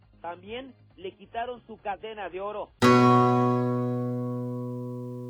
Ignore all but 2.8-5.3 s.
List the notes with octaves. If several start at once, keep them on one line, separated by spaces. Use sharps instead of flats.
B2 C#5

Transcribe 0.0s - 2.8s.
También le quitaron su cadena de oro.